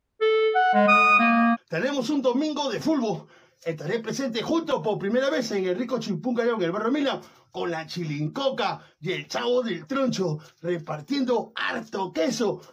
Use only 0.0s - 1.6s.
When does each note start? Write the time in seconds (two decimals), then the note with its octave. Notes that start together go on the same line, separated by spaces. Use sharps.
0.21 A4
0.55 F#5
0.74 G#3
0.88 D#6
1.19 A#3